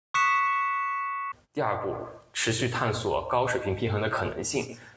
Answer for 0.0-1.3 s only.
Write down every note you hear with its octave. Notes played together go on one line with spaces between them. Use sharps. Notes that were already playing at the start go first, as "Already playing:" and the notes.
C#6 D#6 F#6 B6 C#7 E7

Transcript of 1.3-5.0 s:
第二步，持续探索高水平平衡的可能性。